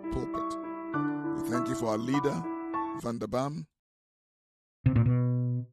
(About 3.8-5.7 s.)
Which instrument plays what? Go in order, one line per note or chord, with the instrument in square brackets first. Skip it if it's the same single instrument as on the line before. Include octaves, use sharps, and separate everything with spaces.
[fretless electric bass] C3
A#2
B2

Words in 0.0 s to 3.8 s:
Pulpit. Thank you for our leader, Van der Bam.